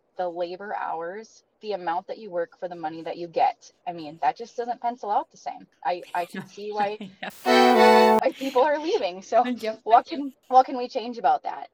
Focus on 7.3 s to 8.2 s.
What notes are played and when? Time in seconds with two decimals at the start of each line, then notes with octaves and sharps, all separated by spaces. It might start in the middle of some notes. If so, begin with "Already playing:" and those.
7.46 B3 F#4 A4 E5 G5
7.75 A3 F#4 B4 F#5 A5